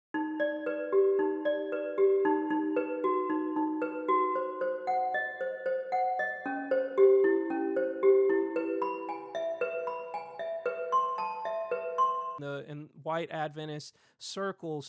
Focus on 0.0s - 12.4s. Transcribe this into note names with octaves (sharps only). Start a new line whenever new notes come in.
D#4
D5
B4
G4
D#4
D5
B4
G4
D#4
D#4
B4
F#4
D#4
D#4
B4
F#4
C5
C5
F#5
D#5
C5
C5
F#5
D#5
C#4
C5
G4
E4
C#4
C5
G4
E4
B4
B5
G#5
E5
B4
B5
G#5
E5
B4
C6
A5
E5
B4
C6